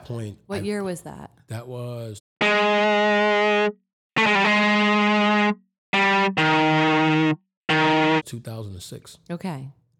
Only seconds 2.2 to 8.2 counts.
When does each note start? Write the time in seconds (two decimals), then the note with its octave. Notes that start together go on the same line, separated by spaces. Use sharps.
2.42 G#3
4.18 A3
4.26 G#3
4.35 G3
4.44 G#3
5.94 G3
6.38 D#3
7.70 D#3